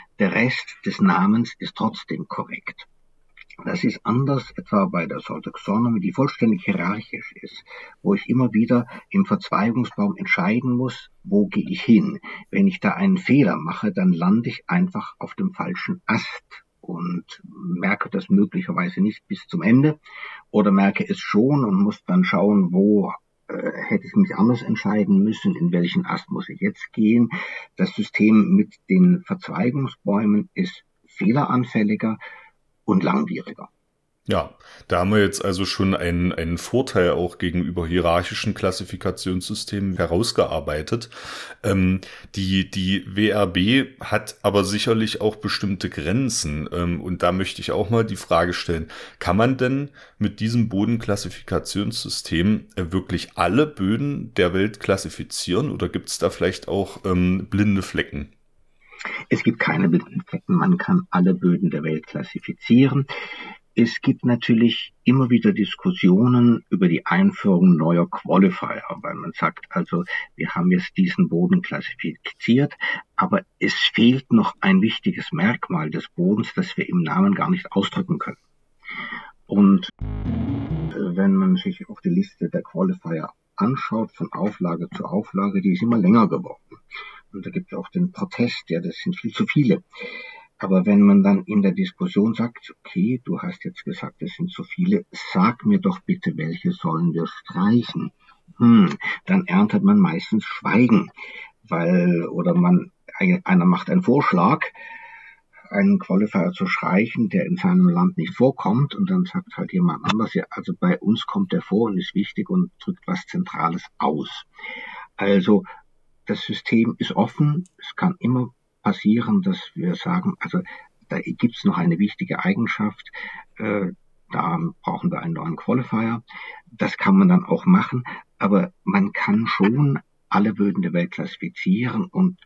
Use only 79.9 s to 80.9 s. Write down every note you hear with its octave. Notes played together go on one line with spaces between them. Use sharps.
G#1
E2 B2 A3
D2 G2 A#2 C#4
C2 D#3 E3